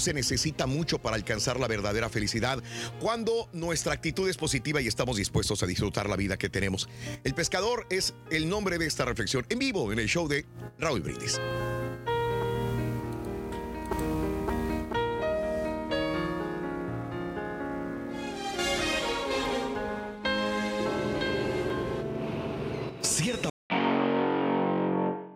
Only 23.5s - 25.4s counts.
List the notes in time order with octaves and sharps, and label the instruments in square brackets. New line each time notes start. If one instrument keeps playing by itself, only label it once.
[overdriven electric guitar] F#2 C#3